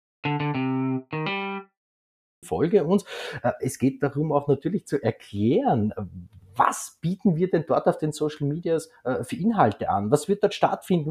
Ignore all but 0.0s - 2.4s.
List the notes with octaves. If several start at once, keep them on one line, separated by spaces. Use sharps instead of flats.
D3
D3
C3
D#3
G3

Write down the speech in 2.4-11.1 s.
folge uns. Äh, es geht darum auch natürlich zu erklären, was bieten wir denn dort auf den Social Medias äh, für Inhalte an? Was wird dort stattfinden?